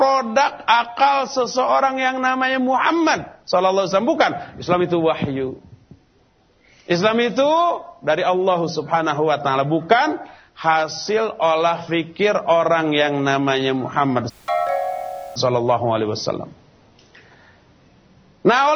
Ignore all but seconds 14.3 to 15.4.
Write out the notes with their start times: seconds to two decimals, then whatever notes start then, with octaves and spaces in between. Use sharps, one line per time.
14.48 D#5 F5 G5 C#6 E6
14.67 C#5 F#5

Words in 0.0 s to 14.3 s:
produk akal seseorang yang namanya Muhammad sallallahu alaihi wasallam bukan. Islam itu wahyu. Islam itu dari Allah Subhanahu wa taala bukan hasil olah fikir orang yang namanya Muhammad